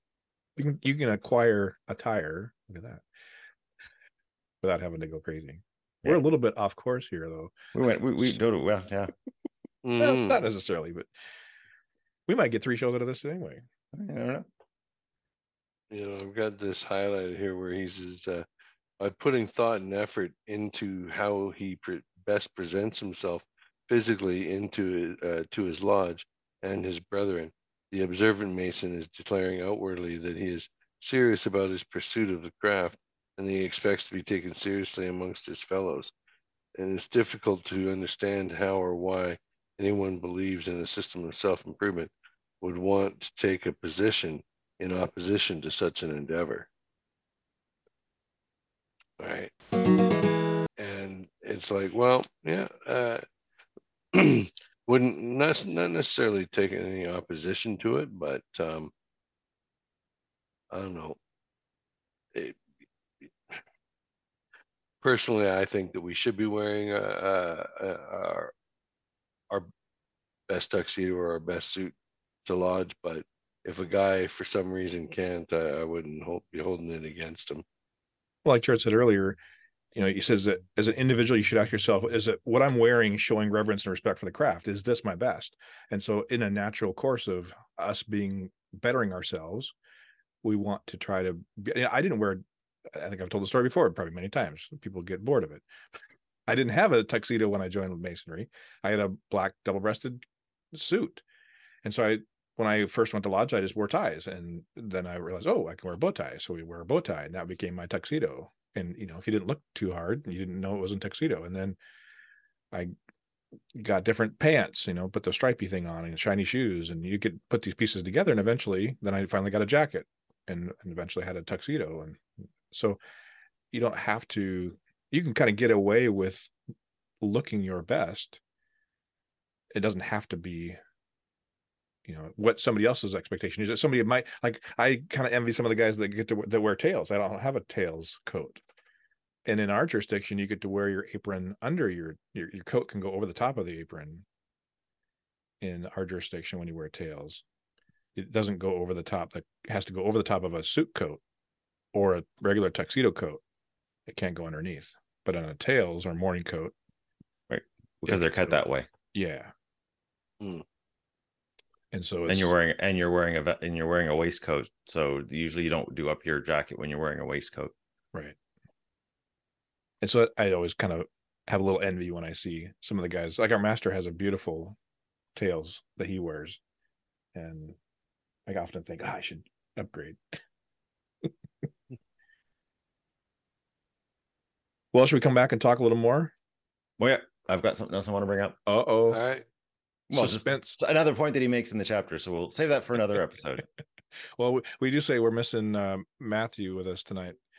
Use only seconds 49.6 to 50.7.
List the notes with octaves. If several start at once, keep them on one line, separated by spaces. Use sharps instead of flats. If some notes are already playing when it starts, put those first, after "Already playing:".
F#3 A#3
D#3 F#3
F#3 A#3
E3 G#3
E3 G#3